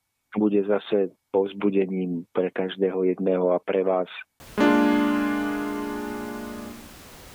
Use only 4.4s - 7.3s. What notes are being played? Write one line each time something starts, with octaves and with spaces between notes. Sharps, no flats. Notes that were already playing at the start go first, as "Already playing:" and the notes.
G#3 A#3 D4 F4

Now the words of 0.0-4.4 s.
bude zase povzbudením pre každého jedného a pre vás